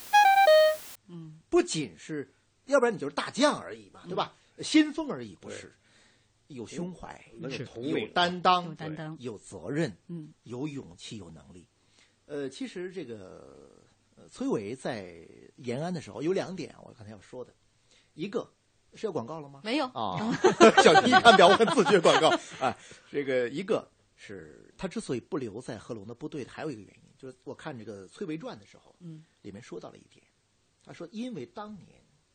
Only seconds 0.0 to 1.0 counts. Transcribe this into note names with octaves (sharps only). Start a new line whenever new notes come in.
G#5
G5
G5
D#5